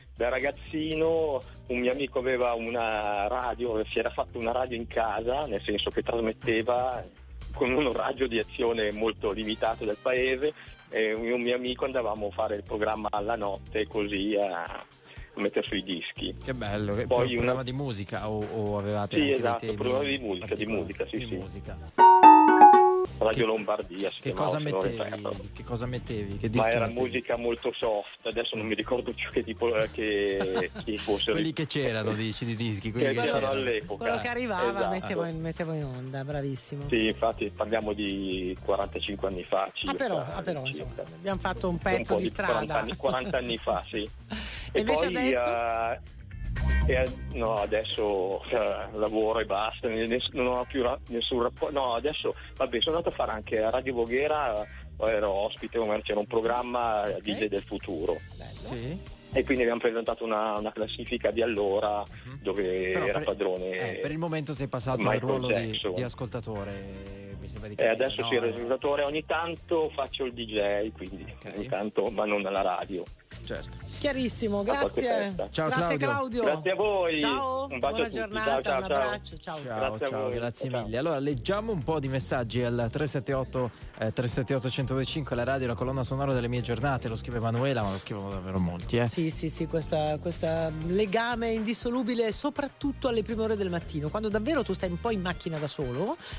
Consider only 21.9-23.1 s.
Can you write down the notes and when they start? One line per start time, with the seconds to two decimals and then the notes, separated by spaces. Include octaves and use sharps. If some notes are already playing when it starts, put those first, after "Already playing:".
21.98 F#4 A#5
22.23 D#4 A5
22.48 F#4
22.61 G#5
22.73 F#4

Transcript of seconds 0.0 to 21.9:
da ragazzino, un mio amico aveva una radio, si era fatto una radio in casa, nel senso che trasmetteva con un raggio di azione molto limitato del paese e un mio amico andavamo a fare il programma alla notte così a mettere sui dischi. Che bello, che Poi poi una- di musica o, o avevate Sì, anche dei esatto, temi programma di musica, di musica, sì, di sì. musica.